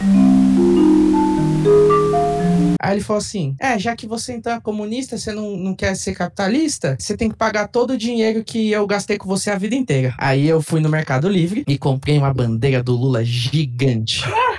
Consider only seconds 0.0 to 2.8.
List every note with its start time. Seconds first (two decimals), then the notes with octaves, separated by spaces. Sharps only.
0.01 G3
0.14 C4
0.57 F4
0.77 D#4
1.13 A5
1.38 D#3
1.65 G#4
1.90 D6
2.13 F5
2.40 F3
2.57 D4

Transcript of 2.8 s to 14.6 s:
Aí ele falou assim: É, já que você então é comunista, você não, não quer ser capitalista, você tem que pagar todo o dinheiro que eu gastei com você a vida inteira. Aí eu fui no Mercado Livre e comprei uma bandeira do Lula gigante.